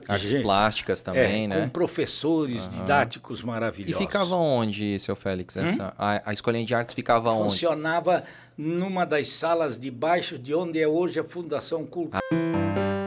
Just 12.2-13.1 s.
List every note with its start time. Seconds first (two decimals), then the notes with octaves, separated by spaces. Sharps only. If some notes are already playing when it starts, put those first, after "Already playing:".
Already playing: C5
12.31 E3
12.54 G2
12.76 G3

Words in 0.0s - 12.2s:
Artes plásticas também, é, né? Com professores uhum. didáticos maravilhosos. E ficava onde, seu Félix? Hum? Essa, hum? a, a escolinha de artes ficava onde? Funcionava numa das salas de baixo de onde é hoje a Fundação Cultura.